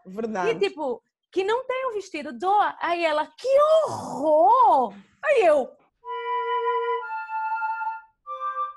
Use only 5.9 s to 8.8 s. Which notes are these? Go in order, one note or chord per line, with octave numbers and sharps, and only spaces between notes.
A#4 B5
A5 F6
C5 D6